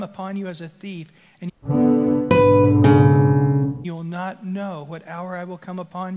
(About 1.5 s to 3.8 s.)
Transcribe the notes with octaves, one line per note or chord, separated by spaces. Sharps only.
D3 B3
B1 G#2 D3 B4
C#3